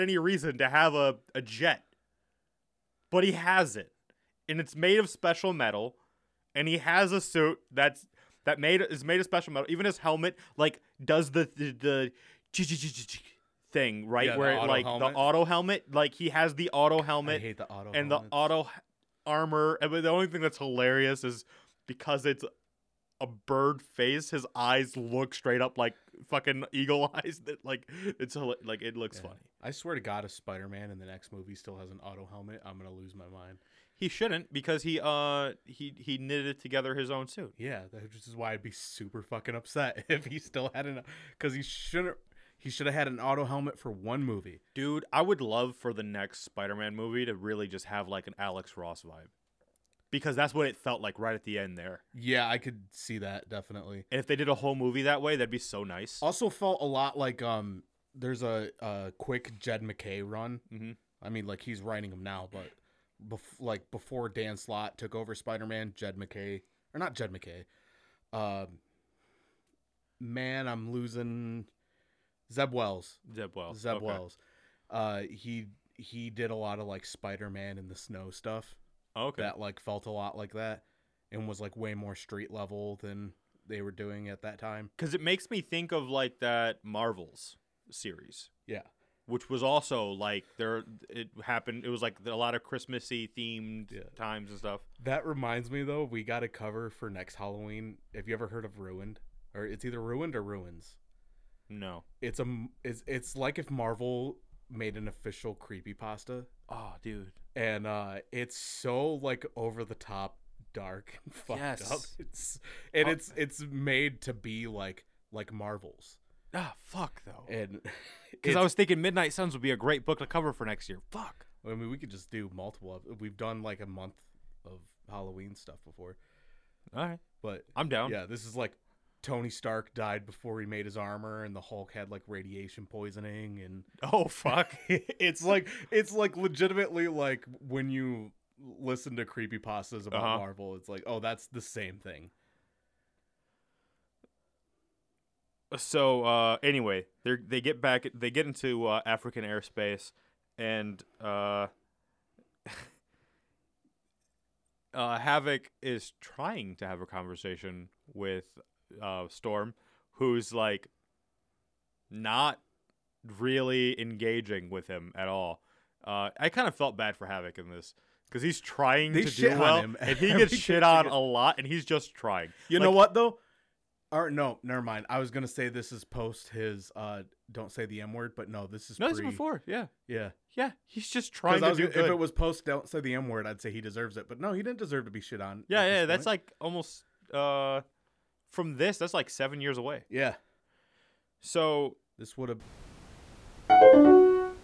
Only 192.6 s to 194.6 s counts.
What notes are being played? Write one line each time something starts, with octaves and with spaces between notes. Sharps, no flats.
F#5
C5
D4
F#4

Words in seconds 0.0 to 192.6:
any reason to have a, a jet, but he has it, and it's made of special metal, and he has a suit that's that made is made of special metal. Even his helmet like does the the, the thing right Yeah, the where it, like helmet. the auto helmet like he has the auto helmet I hate the auto and the auto armor and the only thing that's hilarious is because it's a bird face his eyes look straight up like fucking eagle eyes that like it's like it looks funny I swear to God, if Spider Man in the next movie still has an auto helmet, I'm gonna lose my mind. he shouldn't because he uh he he knitted together his own suit Yeah, that which is why I'd be super fucking upset if he still had an because he shouldn't. He should have had an auto helmet for one movie. dude i would love for the next spider-man movie to really just have like an alex ross vibe because that's what it felt like right at the end there Yeah, I could see that definitely. and if they did a whole movie that way that'd be so nice Also felt a lot like um. There's a, a quick Jed MacKay run. Mm-hmm. I mean, like he's writing them now, but bef- like before Dan Slott took over Spider Man, Jed MacKay or not Jed MacKay. Um, man, I'm losing Zeb Wells. zeb wells Zeb Okay. Wells. Uh, he he did a lot of like Spider Man in the snow stuff okay that like felt a lot like that, and was like way more street level than they were doing at that time. because it makes me think of like that Marvels series, Yeah. which was also like there. It happened. It was like a lot of Christmassy themed Yeah. times and stuff. That reminds me though, we got a cover for next Halloween. Have you ever heard of Ruined? Or it's either Ruined or Ruins. No. It's a it's it's like if Marvel made an official creepy pasta. Oh, dude. and uh it's so like over the top dark fucked Yes. up. It's and it's it's made to be like like Marvel's. Ah, fuck though. And Because I was thinking Midnight Suns would be a great book to cover for next year. Fuck. I mean we could just do multiple of we've done like a month of Halloween stuff before. All right. But I'm down. Yeah, this is like Tony Stark died before he made his armor, and the Hulk had like radiation poisoning, and Oh fuck. it's like it's like legitimately like when you listen to creepy pastas about Uh-huh. Marvel, it's like oh that's the same thing. so uh, anyway, they they get back. They get into uh, African airspace, and uh, uh, Havoc is trying to have a conversation with uh, Storm, who's like not really engaging with him at all. Uh, I kind of felt bad for Havoc in this because he's trying They to shit do on well, him and he gets shit on a lot, and he's just trying. You Like, know what though? Or no, never mind. I was gonna say this is post his uh don't say the M word, but no, this is No, pre. this is before. Yeah, Yeah. yeah. He's just trying to do gonna- good. if it was post don't say the M word, I'd say he deserves it. But no, he didn't deserve to be shit on. yeah, yeah. That's point. like almost uh, from this. That's like seven years away. Yeah. So This would have